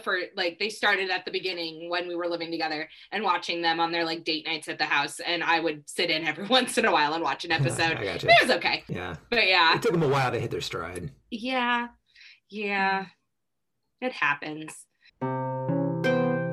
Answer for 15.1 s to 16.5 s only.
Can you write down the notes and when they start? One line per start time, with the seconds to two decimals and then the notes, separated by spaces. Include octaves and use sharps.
15.21 C3
15.69 E3 C#4
16.04 B3 C5 G5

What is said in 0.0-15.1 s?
first like they started at the beginning when we were living together and watching them on their like date nights at the house and I would sit in every once in a while and watch an episode. It was okay. Yeah, But yeah. it took them a while to hit their stride. Yeah. Yeah. It happens.